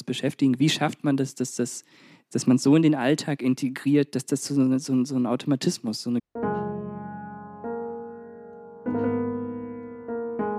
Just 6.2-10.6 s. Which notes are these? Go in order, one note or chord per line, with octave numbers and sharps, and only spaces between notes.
A#3
F#2 C#3 F3 G#3
A#3
G#2 D#3 B3
A#3
B3
A#3
G#3